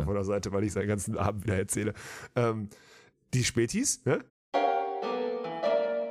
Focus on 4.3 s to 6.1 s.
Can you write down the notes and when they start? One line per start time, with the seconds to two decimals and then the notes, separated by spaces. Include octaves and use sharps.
4.54 G4 A#4 C#5 F5 F#5
5.02 A#3 B3 A4
5.44 E3
5.63 A#3 F4 A#4 D5 E5